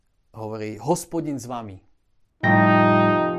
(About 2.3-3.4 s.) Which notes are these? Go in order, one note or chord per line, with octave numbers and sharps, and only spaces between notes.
F1 A2 G3 D#4 G5 A#6